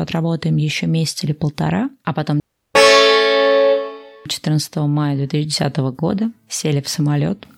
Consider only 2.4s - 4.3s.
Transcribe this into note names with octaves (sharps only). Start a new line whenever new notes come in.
A3 C#4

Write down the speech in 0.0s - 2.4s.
отработаем еще месяц или полтора, а потом